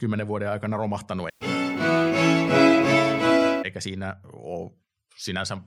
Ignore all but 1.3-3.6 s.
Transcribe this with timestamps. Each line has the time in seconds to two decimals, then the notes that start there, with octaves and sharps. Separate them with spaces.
1.41 B2 F#3 C#4 A4
1.77 E3 B3 E4 F#4
2.12 E3 C#4 E4 A4 C#5
2.47 C#3 F#3 C#4 E4 B4 E5
2.83 C#3 A3 E4 A4 C#5
3.18 B2 A3 C#4 E4 B4 E5